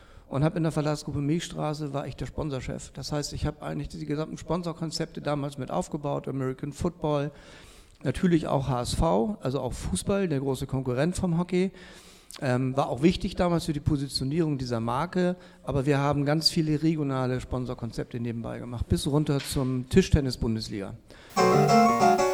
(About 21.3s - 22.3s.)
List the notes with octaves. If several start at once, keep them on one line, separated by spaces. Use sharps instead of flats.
B2 F#3 A3 C5 G5 C#6
C#2 G2 D3
A3 A#3 C4 C5 E5 F5
A#2 C#6
F#3 G#3 D4 F5
C#4 D4 F#4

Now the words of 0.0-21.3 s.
Und habe in der Verlagsgruppe Milchstraße war ich der Sponsorchef. Das heißt, ich habe eigentlich die gesamten Sponsorkonzepte damals mit aufgebaut, American Football, natürlich auch HSV, also auch Fußball, der große Konkurrent vom Hockey. Ähm, war auch wichtig damals für die Positionierung dieser Marke, aber wir haben ganz viele regionale Sponsorkonzepte nebenbei gemacht, bis runter zum Tischtennis-Bundesliga.